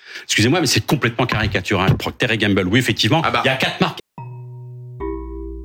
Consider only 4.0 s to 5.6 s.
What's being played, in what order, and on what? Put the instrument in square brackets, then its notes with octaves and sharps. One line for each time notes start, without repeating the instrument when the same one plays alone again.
[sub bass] B2 [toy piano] A#5
[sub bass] A#1 [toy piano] E4 F4 G4